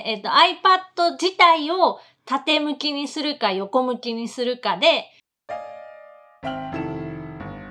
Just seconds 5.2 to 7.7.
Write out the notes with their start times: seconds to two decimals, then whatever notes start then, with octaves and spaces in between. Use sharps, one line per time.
5.49 D5 D#5 F5 G#5
6.43 G#1 C4 E5 G5 F6 F#7
6.72 F1 D#3 E4 A4 E7
7.40 G1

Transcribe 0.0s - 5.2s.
えっ、と、iPad 自体を縦向きにするか横向きにするかで、